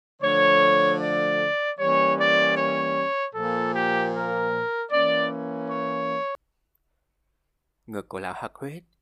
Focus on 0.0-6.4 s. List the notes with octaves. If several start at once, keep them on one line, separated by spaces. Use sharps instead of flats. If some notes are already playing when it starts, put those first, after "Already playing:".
D3 F3 A3 C#5
D5
E3 G3 A#3 C#4 C#5
D5
C#5
A#2 F3 A#3 A4
G4
A#4
E3 A#3 C#4 D5
C#5